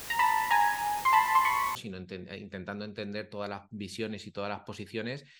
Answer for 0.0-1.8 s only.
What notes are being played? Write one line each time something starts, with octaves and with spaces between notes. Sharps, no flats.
A#5
A5 B5
G#5 A#5
C6
A5 B5
C6
B5 C#6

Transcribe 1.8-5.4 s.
sino eh, intentando entender todas las visiones y todas las posiciones